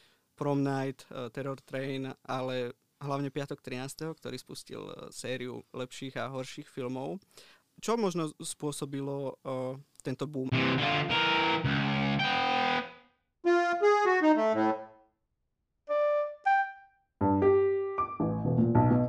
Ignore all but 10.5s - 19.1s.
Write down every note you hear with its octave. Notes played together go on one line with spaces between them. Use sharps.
C3 E3
D3 F4
E3 A#4
C#2
B3 G5
F4
G#4
F#4
D#4
A3
A2
D5
G5
G2
G4
D6
A1
E1
A#2
B1
B2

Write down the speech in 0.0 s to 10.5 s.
Prom Night, uh, Terror Train, ale hlavne Piatok 13., ktorý spustil sériu lepších a horších filmov. Čo možno spôsobilo uh, tento boom?